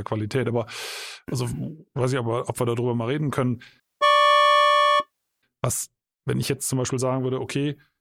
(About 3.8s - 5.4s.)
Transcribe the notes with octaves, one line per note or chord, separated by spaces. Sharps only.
D5 C#6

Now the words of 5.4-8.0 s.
was, wenn ich jetzt zum Beispiel sagen würde, okay,